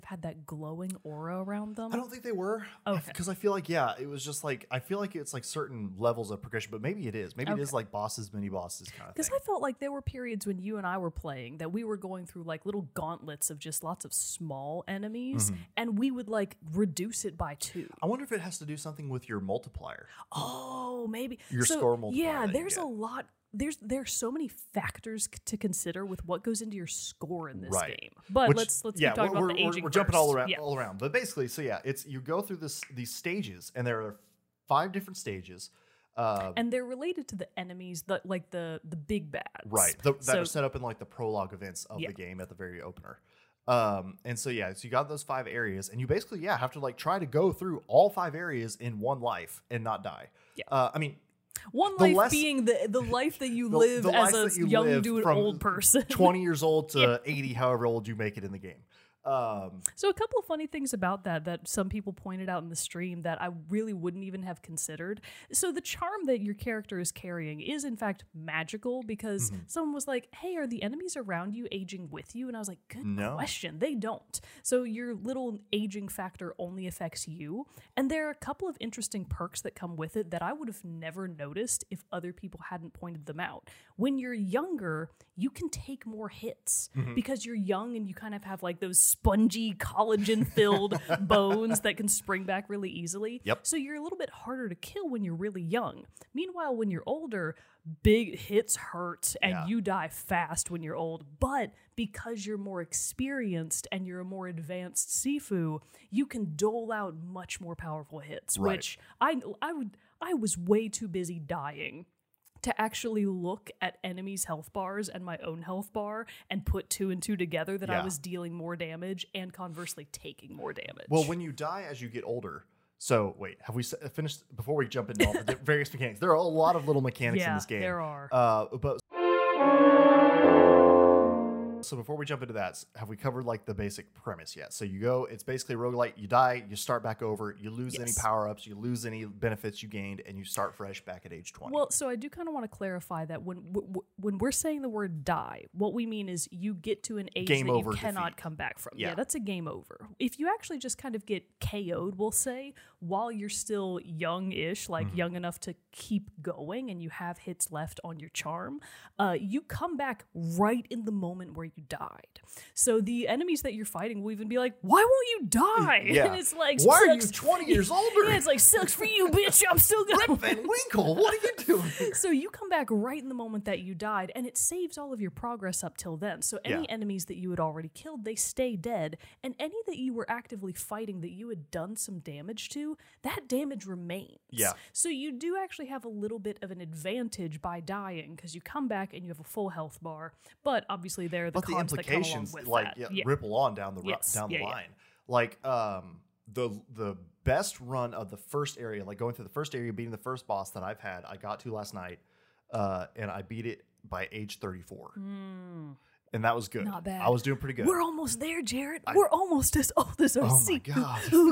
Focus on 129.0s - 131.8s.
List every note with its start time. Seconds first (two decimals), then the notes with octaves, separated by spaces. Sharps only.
129.14 F4 A4 C5
129.59 E3 C#4 D4
130.43 F2
131.17 A#3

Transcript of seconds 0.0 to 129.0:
of had that glowing aura around them? I don't think they were. Okay. Because I feel like, yeah, it was just like, I feel like it's like certain levels of progression, but maybe it is. Maybe it is like bosses, mini bosses kind of Because. I felt like there were periods when you and I were playing that we were going through like little gauntlets of just lots of small enemies, Mm-hmm. and we would like reduce it by two. I wonder if it has to do something with your multiplier. Oh, maybe Your So, score multiplier Yeah, there's a lot. There's there's so many factors c- to consider with what goes into your score in this Right. game. But Which- let's let's yeah, keep talking about the we're- aging. We're jumping all around, Yeah. all around. But basically, so yeah, it's you go through this these stages, and there are five different stages. Uh, and they're related to the enemies that like the the big bads right the, that so, are set up in like the prologue events of Yeah. the game at the very opener um and so yeah so you got those five areas and you basically yeah have to like try to go through all five areas in one life and not die Yeah. uh i mean one life less- being the the life that you the- live the as a you young live to an from old person. 20 years old to 80 however old you make it in the game Um, So a couple of funny things about that that some people pointed out in the stream that I really wouldn't even have considered. So the charm that your character is carrying is in fact magical because Mm-hmm. someone was like, "Hey, are the enemies around you aging with you?" And I was like, "Good No. question. They don't." So your little aging factor only affects you, and there are a couple of interesting perks that come with it that I would have never noticed if other people hadn't pointed them out. When you're younger, you can take more hits Mm-hmm. because you're young and you kind of have like those spongy collagen filled bones that can spring back really easily. Yep. So you're a little bit harder to kill when you're really young. Meanwhile, when you're older, big hits hurt and Yeah. you die fast when you're old. But because you're more experienced and you're a more advanced Sifu, you can dole out much more powerful hits, Right. which I I would I was way too busy dying to actually look at enemies' health bars and my own health bar and put two and two together that I was dealing more damage and conversely taking more damage. well, when you die as you get older. So wait, have we finished before we jump into all the various mechanics? There are a lot of little mechanics in this game. there are. Uh, but